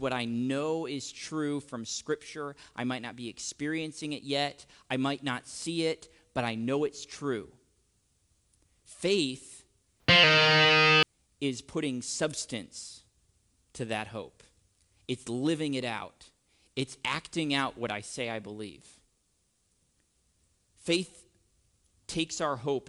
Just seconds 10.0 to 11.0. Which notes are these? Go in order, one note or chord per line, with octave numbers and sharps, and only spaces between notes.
F3
D#3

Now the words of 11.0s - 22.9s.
is putting substance to that hope. It's living it out, it's acting out what I say I believe. Faith takes our hope